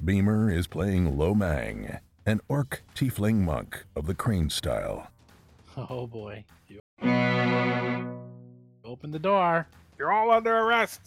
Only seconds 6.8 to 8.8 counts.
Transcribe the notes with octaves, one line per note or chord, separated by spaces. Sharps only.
B2 F#3 B3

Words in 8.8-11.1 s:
open the door. You're all under arrest.